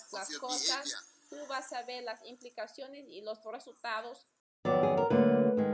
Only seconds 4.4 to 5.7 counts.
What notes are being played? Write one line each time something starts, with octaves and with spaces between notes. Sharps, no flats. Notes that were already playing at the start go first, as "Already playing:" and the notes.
F2 D#3 F#3 B3 D5
G#4
A#4
D2 D3 F#3 A#3 B4
D#3 G#3